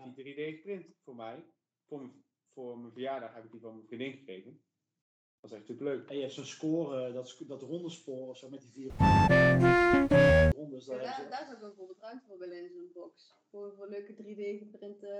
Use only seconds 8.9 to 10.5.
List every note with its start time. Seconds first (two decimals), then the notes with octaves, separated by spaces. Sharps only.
9.00 G1 F2 G#2 A5
9.29 C3 F3 D5
9.61 F4
9.93 C#4
10.11 C3 E3 D4 C#5
10.29 D#2